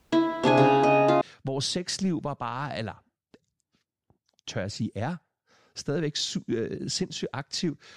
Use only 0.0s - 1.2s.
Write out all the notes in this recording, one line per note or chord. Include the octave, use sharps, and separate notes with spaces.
E4
C3 D4 G#4 G#5
C#3
D#5
F4